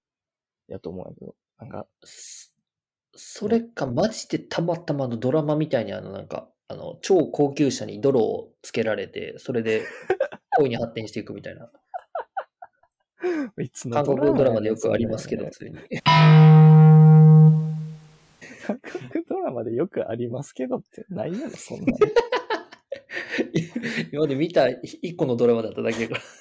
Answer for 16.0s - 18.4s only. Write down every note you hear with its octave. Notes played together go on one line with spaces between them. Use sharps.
D#3 B5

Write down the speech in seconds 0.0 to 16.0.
やと思うんやけど。なんか、それか、マジでたまたまのドラマみたいにあの、なんか、あの、超高級車に泥をつけられて、それで恋に発展していくみたいな。いつの韓国ドラマでよくありますけど、そ普通に。